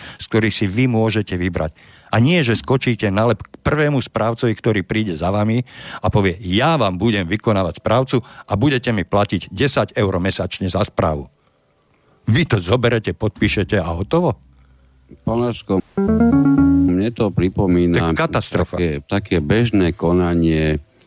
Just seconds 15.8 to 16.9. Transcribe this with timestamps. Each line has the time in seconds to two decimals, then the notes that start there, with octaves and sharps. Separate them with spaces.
15.97 G3
16.07 E2 A3
16.20 A#3
16.32 D3 C#4
16.45 C#4
16.58 E2 C#4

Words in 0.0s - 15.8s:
z ktorých si vy môžete vybrať. A nie, že skočíte na lep k prvému správcovi, ktorý príde za vami a povie, ja vám budem vykonávať správcu a budete mi platiť 10 eur mesačne za správu. Vy to zoberete, podpíšete a hotovo? Poláčko,